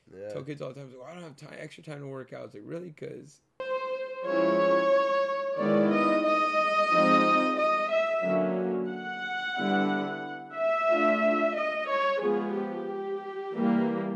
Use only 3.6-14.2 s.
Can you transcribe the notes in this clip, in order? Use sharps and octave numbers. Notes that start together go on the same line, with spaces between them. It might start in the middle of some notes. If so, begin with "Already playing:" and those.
Already playing: C5
F3 G#3 C#4 E4 C#5
D#3 G#3 B3 E4 D5
D#5
D#5
F3 G#3 C4 D#4
D#5
E5
D3 F#3 A#3 C#4
F#5
D3 G3 B3 E4
E5
A3 D4 F4
D#5
C#5
F3 G#3 B3 G#4
G4
E3 G3 A#3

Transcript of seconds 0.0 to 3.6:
yeah. tell kids all the time, like, oh, I don't have time, extra time to work out. It's like, really? Because